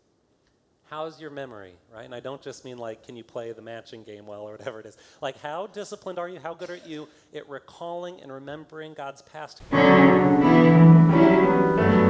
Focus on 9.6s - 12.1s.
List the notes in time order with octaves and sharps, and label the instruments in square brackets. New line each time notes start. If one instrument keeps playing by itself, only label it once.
[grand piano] B2 [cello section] D3 F#3 C#4
[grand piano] C#3
D3
[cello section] E3 B3 E4
[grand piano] E3
E3
[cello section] F#3 C#4 E4 [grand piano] G3
[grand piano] B3
[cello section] G2 F#3 B3 [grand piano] A3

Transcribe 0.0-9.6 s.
How's your memory, right? And I don't just mean like, can you play the matching game well or whatever it is. Like, how disciplined are you? How good are you at recalling and remembering God's past